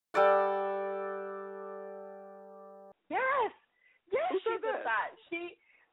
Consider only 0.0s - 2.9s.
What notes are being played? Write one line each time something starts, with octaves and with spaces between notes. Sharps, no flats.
G3 A4 D5 F#5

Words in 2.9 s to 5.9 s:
yes, yes, Who she's a thot. She,